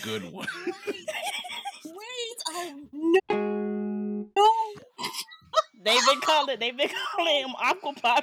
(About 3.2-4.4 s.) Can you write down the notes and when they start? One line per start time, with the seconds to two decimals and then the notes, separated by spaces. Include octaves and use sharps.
3.30 G#3 F#4 G#4